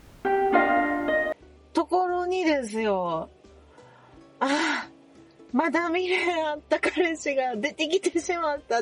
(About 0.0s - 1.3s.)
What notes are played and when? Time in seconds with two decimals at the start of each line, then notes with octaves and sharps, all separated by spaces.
0.25 G4 G5
0.52 D4 F4 D#5 F5
1.08 D#5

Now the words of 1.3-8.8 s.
ところにですよ、ああ、まだ未練あった彼氏が出てきてしまった。